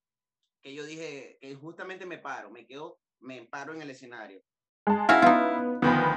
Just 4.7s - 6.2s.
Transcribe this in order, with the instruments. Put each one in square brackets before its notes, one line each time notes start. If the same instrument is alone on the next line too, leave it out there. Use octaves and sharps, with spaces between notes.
[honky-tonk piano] G#3 A5
[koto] C#4 F#4 C#5 [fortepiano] E4 F5
[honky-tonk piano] B3 [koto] D#4 F4
[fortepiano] D2 D#3 F3 [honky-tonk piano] B3 B5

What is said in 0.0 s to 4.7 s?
que yo dije que justamente me paro, me quedo, me paro en el escenario,